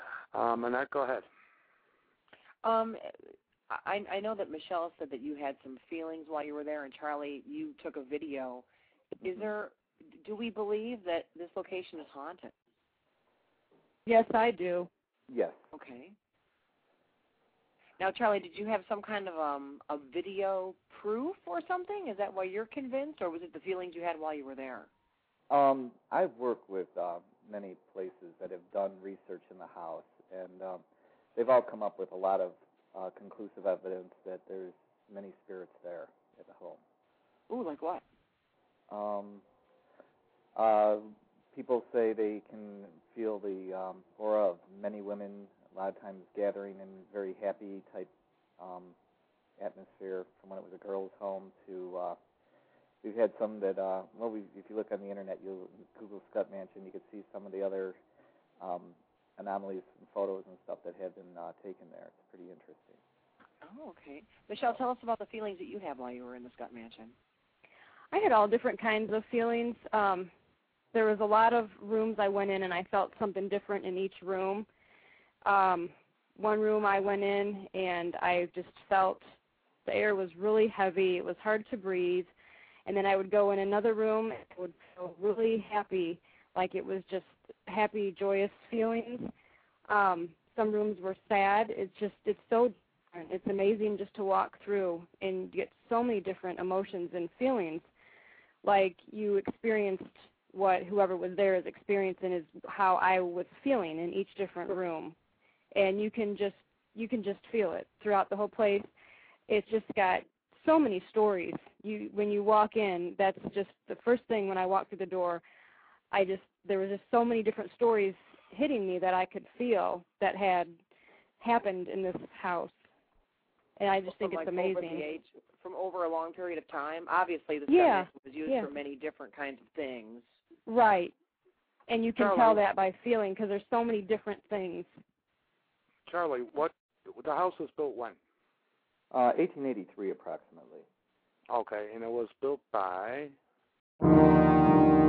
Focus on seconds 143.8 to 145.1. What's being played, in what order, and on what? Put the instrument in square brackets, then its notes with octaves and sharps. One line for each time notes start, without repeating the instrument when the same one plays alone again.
[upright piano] D#2 D3 F3 [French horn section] D#3
[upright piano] D#2 D3 F3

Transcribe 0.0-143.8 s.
Um, Annette, go ahead. Um, I I know that Michelle said that you had some feelings while you were there, and Charlie, you took a video. Is there? Do we believe that this location is haunted? Yes, I do. Yes. Okay. Now, Charlie, did you have some kind of um a video proof or something? Is that why you're convinced, or was it the feelings you had while you were there? Um, I've worked with uh, many places that have done research in the house, and um, they've all come up with a lot of uh, conclusive evidence that there's many spirits there at the home. Ooh, like what? Um, uh, people say they can feel the um, aura of many women, a lot of times gathering in very happy type um, atmosphere from when it was a girl's home to uh, we've had some that uh, well, we, if you look on the internet, you'll Google Scutt Mansion, you could see some of the other um, anomalies and photos and stuff that have been uh, taken there. It's pretty interesting. Oh, okay. Michelle, tell us about the feelings that you had while you were in the Scutt Mansion. I had all different kinds of feelings. Um, there was a lot of rooms I went in and I felt something different in each room. Um, one room I went in and I just felt the air was really heavy. It was hard to breathe. And then I would go in another room and I would feel really happy, like it was just happy, joyous feelings. Um, some rooms were sad. It's just it's so different. It's amazing just to walk through and get so many different emotions and feelings. Like you experienced what whoever was there is experiencing is how I was feeling in each different room. And you can just you can just feel it throughout the whole place. It's just got so many stories. You when you walk in, that's just the first thing when I walked through the door. I just there was just so many different stories hitting me that I could feel that had happened in this house. And I just from think like it's amazing. Over the age, from over a long period of time. Obviously, the Yeah, was used yeah. for many different kinds of things. Right. And you can Charlie. tell that by feeling because there's so many different things. Charlie, what the house was built when? Uh, 1883 approximately. Okay, and it was built by.